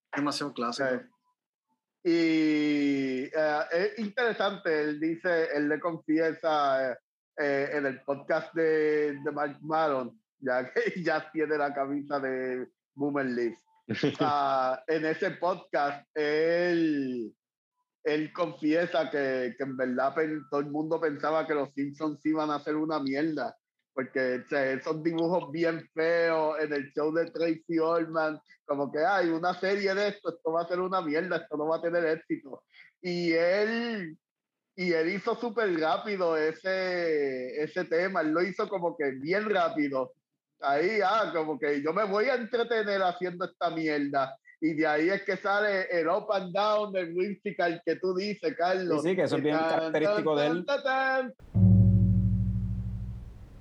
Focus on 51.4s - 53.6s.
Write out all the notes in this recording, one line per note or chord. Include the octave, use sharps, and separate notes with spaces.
A#1 G#2 F#3